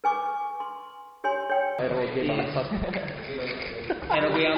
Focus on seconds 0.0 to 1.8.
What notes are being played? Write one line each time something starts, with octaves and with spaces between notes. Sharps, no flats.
B4 G#5 C#6 D6
C6
G4 C#5 G#5 C6
C#5 G5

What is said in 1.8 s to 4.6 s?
ROG bangsat. ROG yang